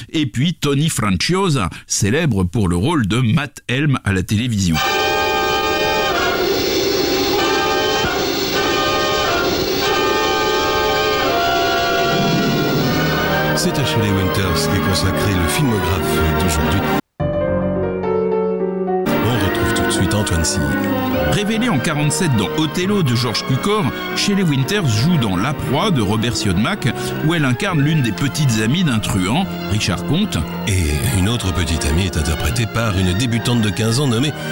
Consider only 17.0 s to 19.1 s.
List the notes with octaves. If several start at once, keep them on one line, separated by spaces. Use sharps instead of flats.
F#1 D5
D5
C5
F#2
D5
F#3
A#4
F#3 A4
F#3 A4
F#3 G4
F#4